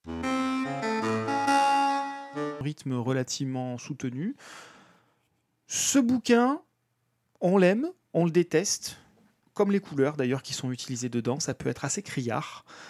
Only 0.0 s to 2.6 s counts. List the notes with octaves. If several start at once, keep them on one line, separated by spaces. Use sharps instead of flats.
E2
C4
C#3
A3
A2
C#4
C#4
D3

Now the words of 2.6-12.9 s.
rythme relativement soutenu. Ce bouquin, on l'aime, on le déteste, comme les couleurs d'ailleurs qui sont utilisées dedans. Ça peut être assez criard.